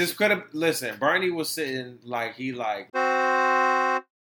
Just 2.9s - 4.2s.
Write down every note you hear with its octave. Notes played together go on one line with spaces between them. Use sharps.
C4 F#4 C5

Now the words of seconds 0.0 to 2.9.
just could have. Listen, Bernie was sitting like he like,